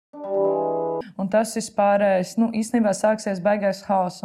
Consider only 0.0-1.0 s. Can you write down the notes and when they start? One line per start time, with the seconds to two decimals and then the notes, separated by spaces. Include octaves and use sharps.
0.13 D4
0.24 G3
0.34 E3
0.44 G#3